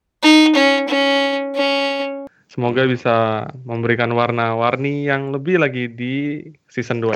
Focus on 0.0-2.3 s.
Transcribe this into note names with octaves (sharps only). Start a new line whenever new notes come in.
D#4
C#4
C#4
C#4